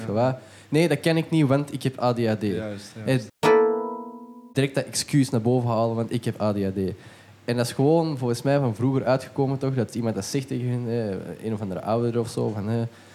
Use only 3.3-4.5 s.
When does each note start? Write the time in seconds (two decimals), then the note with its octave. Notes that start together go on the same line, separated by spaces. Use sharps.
3.43 A#3 B3 E4 A4 B4